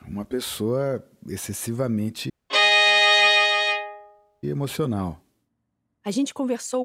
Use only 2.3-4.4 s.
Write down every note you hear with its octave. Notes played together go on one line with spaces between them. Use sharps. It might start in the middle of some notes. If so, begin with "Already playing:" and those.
G#4 D#5